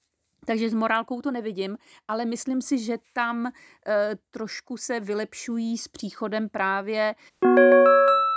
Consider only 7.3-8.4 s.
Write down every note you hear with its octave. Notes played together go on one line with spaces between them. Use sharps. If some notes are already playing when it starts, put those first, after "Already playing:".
B3 F#4
C#5
C#5
E6
E6